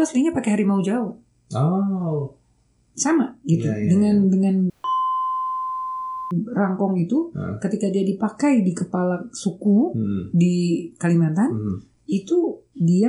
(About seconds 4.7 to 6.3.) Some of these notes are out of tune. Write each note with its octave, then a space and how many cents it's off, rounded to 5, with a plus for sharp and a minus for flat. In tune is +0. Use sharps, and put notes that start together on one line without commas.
C6 -20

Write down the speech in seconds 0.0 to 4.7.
aslinya pakai harimau jawa, Oh, sama gitu Iya, iya, dengan dengan